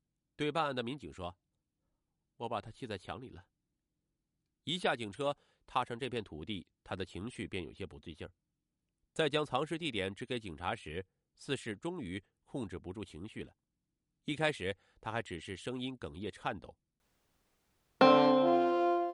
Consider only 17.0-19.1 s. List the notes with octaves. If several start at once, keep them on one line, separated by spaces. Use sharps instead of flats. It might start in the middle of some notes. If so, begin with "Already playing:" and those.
D3 C4
F4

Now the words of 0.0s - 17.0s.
对办案的民警说：“我把他砌在墙里了。”一下警车，踏上这片土地，他的情绪便有些不对劲儿。在将藏尸地点指给警察时，似是终于控制不住情绪了。一开始他还只是声音哽咽颤抖，